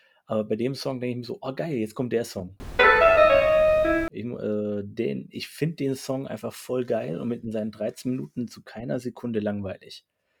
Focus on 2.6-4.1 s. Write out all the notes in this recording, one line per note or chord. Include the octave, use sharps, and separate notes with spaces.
B4
A4
E5
D#5
C#5
D#5
E4